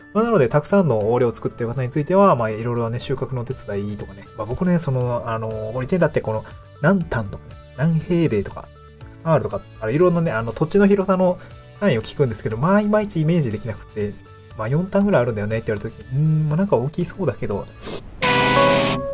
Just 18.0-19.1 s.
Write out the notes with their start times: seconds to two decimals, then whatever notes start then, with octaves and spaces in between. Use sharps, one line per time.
18.23 E2 G#2 C3 B4
18.56 C#5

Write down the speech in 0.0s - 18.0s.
まあ、なので、たくさんの横領を作ってる方については、まあ、いろいろね、収穫の手伝いとかね、まあ、僕ね、その、あの、これ1年だってこの、何単とかね、何平米とか、ヘクタールとか、あれ、いろんなね、あの、土地の広さの単位を聞くんですけど、まあ、いまいちイメージできなくて、まあ、4単ぐらいあるんだよねって言われた時、うん、まあ、なんか大きそうだけど、